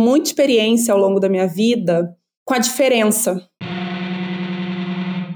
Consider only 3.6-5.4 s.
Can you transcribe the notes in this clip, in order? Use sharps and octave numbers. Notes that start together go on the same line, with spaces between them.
F3 F#3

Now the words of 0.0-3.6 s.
muita experiência ao longo da minha vida com a diferença,